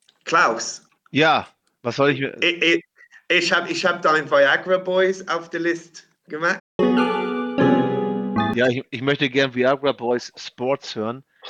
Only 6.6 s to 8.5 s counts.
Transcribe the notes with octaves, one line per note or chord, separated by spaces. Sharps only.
F#3 B3 G#4
G#4 A4 D6 F6 F#6
C3 F3 G3 B3 C#4 G#4
A2 G#4 A6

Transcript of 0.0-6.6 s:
Klaus, Ja, was soll ich. ich, ich, ich habe ich hab dein Viagra Boys auf der Liste gemacht.